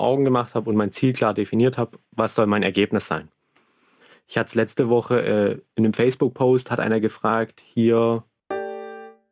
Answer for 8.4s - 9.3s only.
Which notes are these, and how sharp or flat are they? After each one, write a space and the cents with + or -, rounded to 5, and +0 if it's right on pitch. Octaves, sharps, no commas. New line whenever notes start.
A3 +20 G4 +0 D5 +0